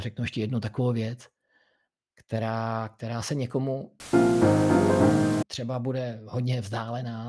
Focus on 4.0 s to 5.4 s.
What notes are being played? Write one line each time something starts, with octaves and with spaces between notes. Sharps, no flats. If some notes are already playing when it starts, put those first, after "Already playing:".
C2 A#2 F3 F4
G#1 G#2 D#3 D#4
G1 G2 F3 F4
G#4
C5
A#1 G#2 D#3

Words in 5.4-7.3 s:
třeba bude hodně vzdálená,